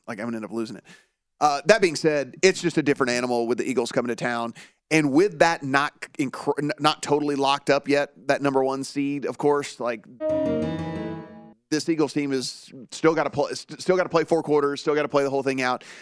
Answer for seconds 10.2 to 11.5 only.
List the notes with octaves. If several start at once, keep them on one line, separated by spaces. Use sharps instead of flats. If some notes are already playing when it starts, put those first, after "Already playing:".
Already playing: D#4
C#3
A#3
E3
E3
A3